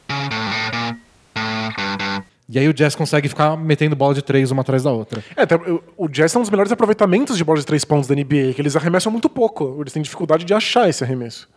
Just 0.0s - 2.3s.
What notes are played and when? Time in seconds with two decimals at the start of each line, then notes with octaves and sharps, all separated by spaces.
0.10 C#3
0.31 A2
0.47 G2
0.51 A2
0.73 A#2
1.36 A2
1.78 G2
2.00 G2